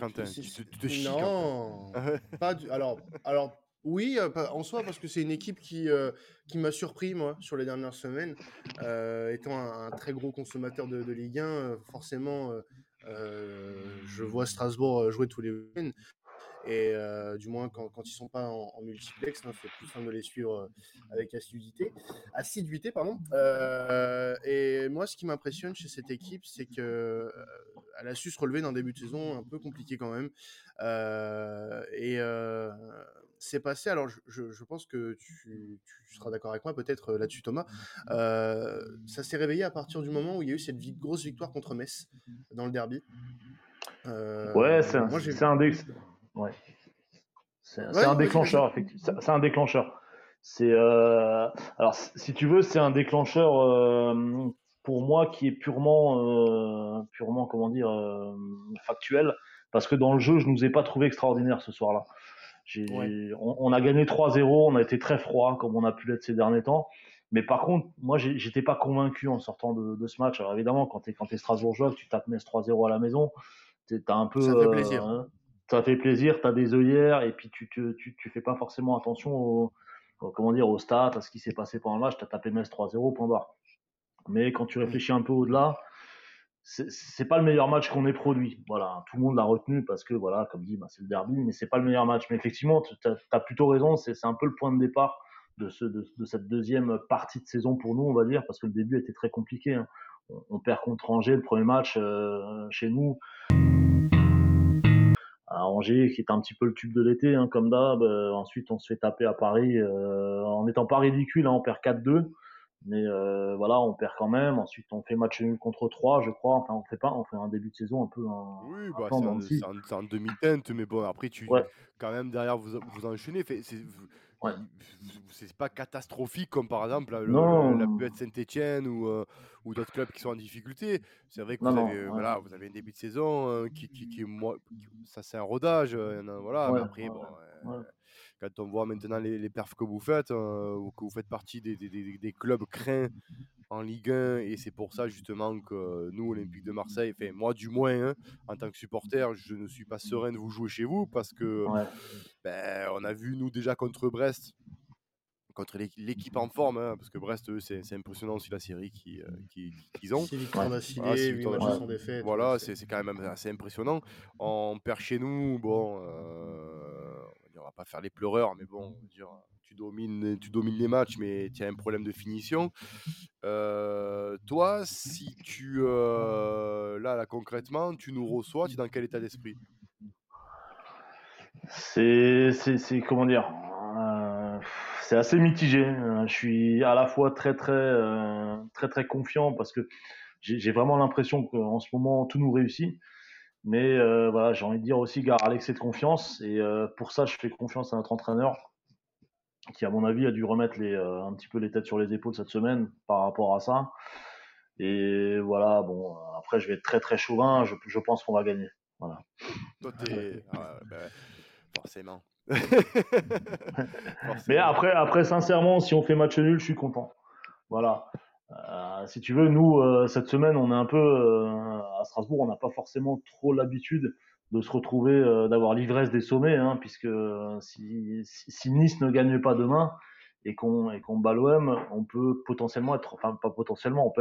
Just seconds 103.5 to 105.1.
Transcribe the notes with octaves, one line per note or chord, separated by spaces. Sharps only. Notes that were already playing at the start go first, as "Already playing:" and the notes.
Already playing: F2 C3 D#3
F2 C3 D#3
A2 D#3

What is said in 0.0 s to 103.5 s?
Quentin? Tu te, tu te chies, non, pas du... alors, alors oui, euh, en soi, parce que c'est une équipe qui, euh, m'a surpris, moi, sur les dernières semaines. Euh, étant un, très gros consommateur de, de Ligue 1, forcément, je vois Strasbourg jouer tous les week-ends. Et du moins, quand, quand ils sont pas en, en multiplex, hein, c'est plus simple de les suivre avec assiduité. Assiduité, pardon. et moi, ce qui m'impressionne chez cette équipe, c'est que elle a su se relever d'un début de saison un peu compliqué quand même. et c'est passé, alors je, je, je, pense que tu, tu seras d'accord avec moi peut-être là-dessus Thomas, euh, ça s'est réveillé à partir du moment où il y a eu cette grosse victoire contre Metz dans le derby. Euh, ouais, c'est un, un, ouais. ouais, un déclencheur, effectivement. C'est un déclencheur. C'est euh... alors si tu veux, c'est un déclencheur euh, pour moi qui est purement, euh, purement comment dire, euh, factuel, parce que dans le jeu, je nous ai pas trouvé extraordinaire ce soir-là. Ouais. On, on, a gagné 3-0, on a été très froid comme on a pu l'être ces derniers temps. Mais par contre, moi, j'étais pas convaincu en sortant de, de, ce match. Alors évidemment, quand t'es quand es Strasbourgeois, tu tapes Metz 3-0 à la maison, t'as un peu. Ça fait plaisir. Euh, hein, ça fait plaisir. T'as des œillères et puis tu, tu, tu, tu fais pas forcément attention aux, comment dire, au stade, à ce qui s'est passé pendant le match, t'as tapé Metz 3-0, point barre. Mais quand tu réfléchis un peu au-delà, c'est pas le meilleur match qu'on ait produit. Voilà, tout le monde l'a retenu parce que voilà, comme dit, bah, c'est le derby, mais c'est pas le meilleur match. Mais effectivement, tu as, plutôt raison. C'est un peu le point de départ de, ce, de, de, cette deuxième partie de saison pour nous, on va dire, parce que le début était très compliqué. Hein. On, perd contre Angers le premier match euh, chez nous.